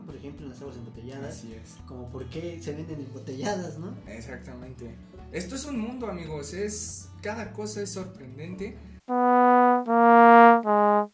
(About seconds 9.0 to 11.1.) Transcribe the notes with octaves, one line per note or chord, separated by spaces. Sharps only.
B3
A#3
G#3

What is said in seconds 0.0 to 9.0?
Por ejemplo, las aguas embotelladas. Así es. Como por qué se venden embotelladas, ¿no? Exactamente. Esto es un mundo, amigos. Es cada cosa es sorprendente.